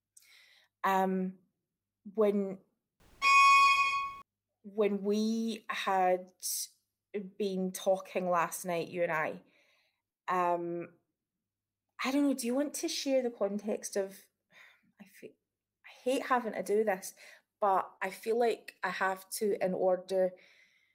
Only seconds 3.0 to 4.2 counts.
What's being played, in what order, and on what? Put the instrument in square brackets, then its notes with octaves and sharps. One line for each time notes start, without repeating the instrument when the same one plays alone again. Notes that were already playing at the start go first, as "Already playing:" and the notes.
[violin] C#6 D#7